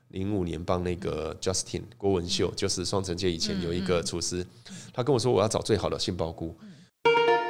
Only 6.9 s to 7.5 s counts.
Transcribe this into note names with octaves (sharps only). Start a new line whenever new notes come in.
A#4
A#4
F4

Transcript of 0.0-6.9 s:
零五年帮那个 Justin 郭文秀，就是双城街以前有一个厨师，他跟我说我要找最好的杏鲍菇，